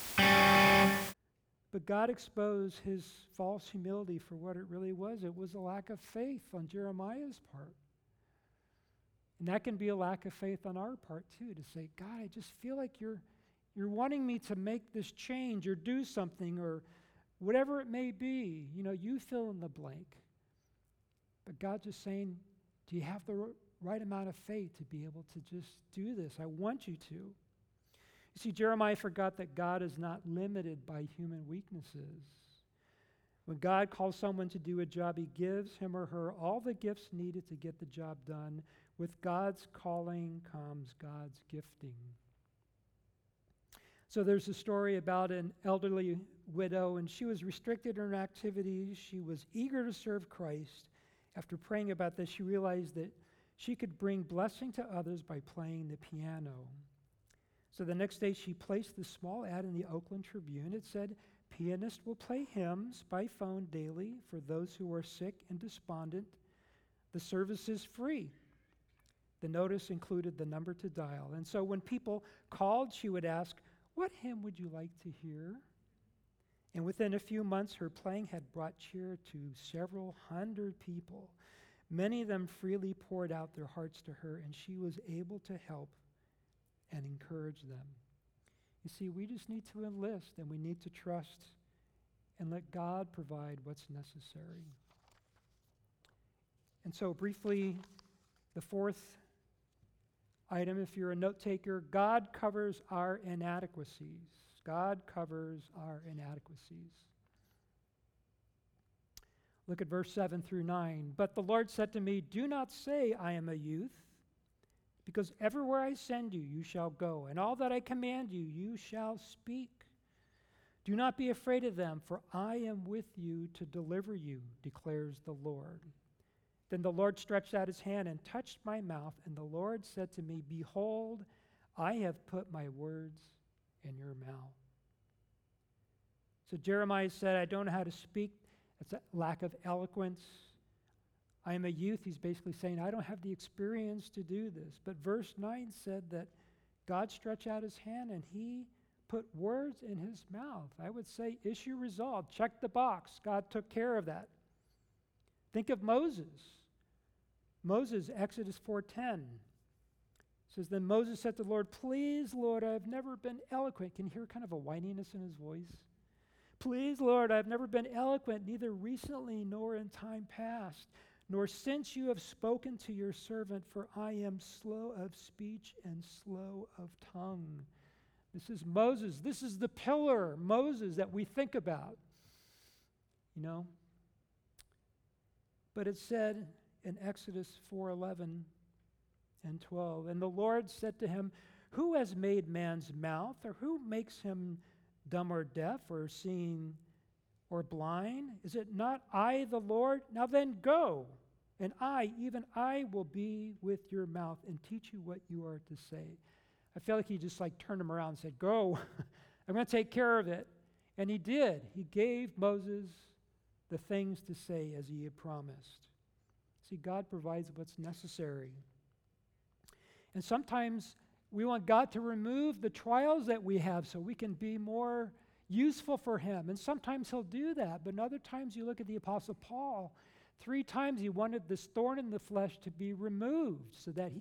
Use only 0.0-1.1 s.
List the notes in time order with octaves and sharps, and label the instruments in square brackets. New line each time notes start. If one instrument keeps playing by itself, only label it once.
[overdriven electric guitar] G3 C#4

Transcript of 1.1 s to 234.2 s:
But God exposed his false humility for what it really was. It was a lack of faith on Jeremiah's part. And that can be a lack of faith on our part too, to say, God, I just feel like you're, you're wanting me to make this change or do something or whatever it may be. You know, you fill in the blank. But God's just saying, Do you have the right amount of faith to be able to just do this? I want you to. You see, Jeremiah forgot that God is not limited by human weaknesses. When God calls someone to do a job, he gives him or her all the gifts needed to get the job done. With God's calling comes God's gifting. So there's a story about an elderly widow, and she was restricted in her activities. She was eager to serve Christ. After praying about this, she realized that she could bring blessing to others by playing the piano. So the next day, she placed this small ad in the Oakland Tribune. It said, Pianist will play hymns by phone daily for those who are sick and despondent. The service is free. The notice included the number to dial. And so when people called, she would ask, What hymn would you like to hear? And within a few months, her playing had brought cheer to several hundred people. Many of them freely poured out their hearts to her, and she was able to help and encourage them. You see, we just need to enlist and we need to trust and let God provide what's necessary. And so, briefly, the fourth item, if you're a note taker, God covers our inadequacies. God covers our inadequacies. Look at verse 7 through 9. But the Lord said to me, Do not say, I am a youth, because everywhere I send you, you shall go, and all that I command you, you shall speak. Do not be afraid of them, for I am with you to deliver you, declares the Lord. Then the Lord stretched out his hand and touched my mouth, and the Lord said to me, Behold, I have put my words in your mouth. So Jeremiah said, I don't know how to speak. It's a lack of eloquence. I am a youth. He's basically saying, I don't have the experience to do this. But verse 9 said that God stretched out his hand and he put words in his mouth. I would say, issue resolved. Check the box. God took care of that. Think of Moses. Moses, Exodus 4:10 says, Then Moses said to the Lord, Please, Lord, I have never been eloquent. Can you hear kind of a whininess in his voice? Please, Lord, I have never been eloquent, neither recently nor in time past, nor since you have spoken to your servant, for I am slow of speech and slow of tongue. This is Moses. This is the pillar, Moses, that we think about. You know? But it said in Exodus 4:11 and 12, and the Lord said to him, "Who has made man's mouth, or who makes him dumb or deaf or seeing or blind? Is it not I, the Lord? Now then go, and I, even I, will be with your mouth and teach you what you are to say. I felt like he just like turned him around and said, Go, I'm going to take care of it. And he did. He gave Moses the things to say as he had promised. See, God provides what's necessary. And sometimes we want God to remove the trials that we have so we can be more useful for Him. And sometimes He'll do that. But other times you look at the Apostle Paul, three times he wanted this thorn in the flesh to be removed so that he